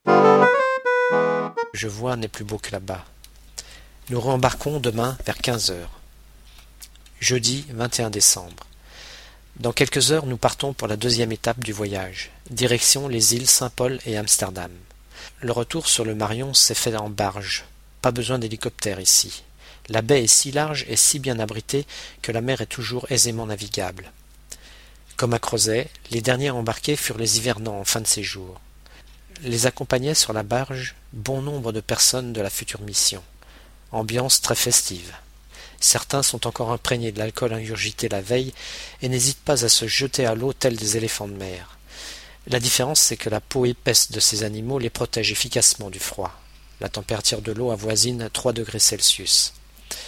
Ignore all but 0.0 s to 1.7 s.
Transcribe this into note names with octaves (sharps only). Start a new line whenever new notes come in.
D3 G3 B3 F4
A4
B4
C#5
C5
B4
E3 G#3 B3
A#4